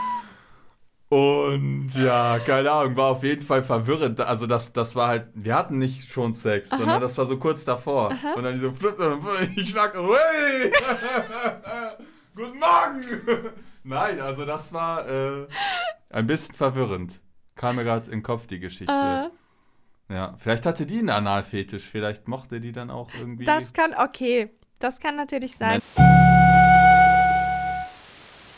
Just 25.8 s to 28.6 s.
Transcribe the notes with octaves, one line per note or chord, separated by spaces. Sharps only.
C#2 C#3 F3 F#5